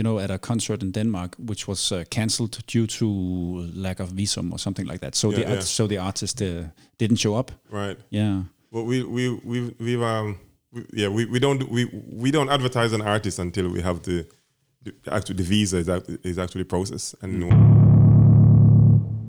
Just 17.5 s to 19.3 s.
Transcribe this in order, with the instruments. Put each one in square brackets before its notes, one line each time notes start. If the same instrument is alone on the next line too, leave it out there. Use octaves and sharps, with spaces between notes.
[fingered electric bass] A2 D3 F3